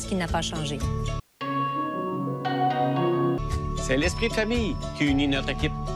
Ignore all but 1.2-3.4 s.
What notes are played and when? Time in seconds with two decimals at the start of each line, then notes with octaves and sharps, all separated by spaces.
1.41 C#3 C#5
1.58 B3
1.76 D#4
1.93 F#3
2.10 C#3
2.27 B3
2.45 C#3 F#4 F#5
2.62 B3
2.70 D#4 D#5
2.79 C#3
2.96 F3 C#5
3.14 C#3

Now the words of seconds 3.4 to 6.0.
C'est l'esprit de famille qui unit notre équipe.